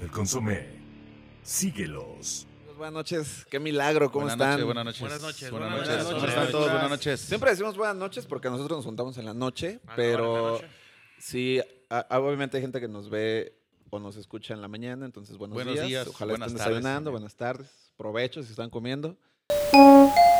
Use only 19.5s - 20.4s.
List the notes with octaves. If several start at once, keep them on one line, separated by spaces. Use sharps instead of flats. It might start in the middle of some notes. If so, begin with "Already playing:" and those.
Already playing: D5
C#4 G#5
F5